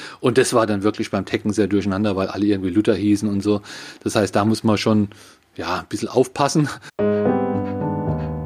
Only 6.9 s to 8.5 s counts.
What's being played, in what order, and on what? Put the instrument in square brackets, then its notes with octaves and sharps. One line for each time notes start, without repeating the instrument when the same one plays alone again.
[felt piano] G#2 [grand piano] G#3
[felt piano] G3 C4 G4 [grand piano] B3
[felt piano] G2
D#3 G#3 D4
D#2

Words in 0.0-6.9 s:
Und das war dann wirklich beim Tekken sehr durcheinander, weil alle irgendwie Luther hießen und so. Das heißt, da muss man schon ja, ein bisschen aufpassen